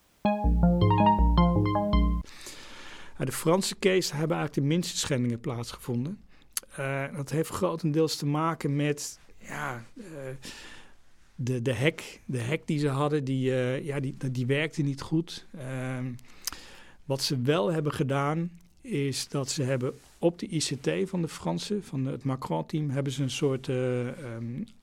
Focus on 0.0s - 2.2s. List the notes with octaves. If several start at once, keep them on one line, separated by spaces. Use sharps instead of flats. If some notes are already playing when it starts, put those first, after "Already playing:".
G#3 G#5
A#1
F3
G#2 C6
A#5
G#3 G#5
A#5
A#1
F3 C6
G#2
C6
G#3
A#1 C6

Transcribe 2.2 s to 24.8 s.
Uh, de Franse case hebben eigenlijk de minste schendingen plaatsgevonden. Uh, dat heeft grotendeels te maken met ja, de, de, hack, de hack die ze hadden, die, ja, die, die werkte niet goed. Ehm, wat ze wel hebben gedaan, is dat ze hebben op de ICT van de Fransen, van het Macron-team, hebben ze een soort uh, um,